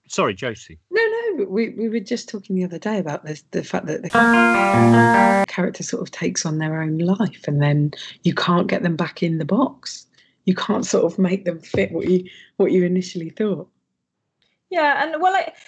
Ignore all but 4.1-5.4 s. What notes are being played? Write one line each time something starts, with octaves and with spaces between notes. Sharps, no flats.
A#3
F4
G3
A#2
A#3
G3